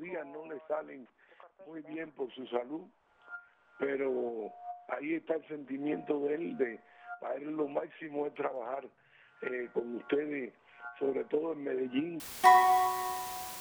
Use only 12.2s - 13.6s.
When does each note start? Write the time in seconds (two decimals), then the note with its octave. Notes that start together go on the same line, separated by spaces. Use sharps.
12.44 F#4 B5 C#6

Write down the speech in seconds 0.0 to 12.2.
días, no le salen muy bien por su salud, pero ahí está el sentimiento de él, de para él lo máximo es trabajar eh, con ustedes, sobre todo en Medellín,